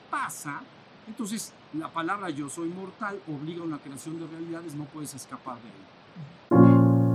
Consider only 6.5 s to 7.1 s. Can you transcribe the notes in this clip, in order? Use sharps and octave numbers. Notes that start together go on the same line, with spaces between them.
A#2 F3 C#4 F4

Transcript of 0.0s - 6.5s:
pasa? Entonces, la palabra yo soy mortal obliga a una creación de realidades, no puedes escapar de ella.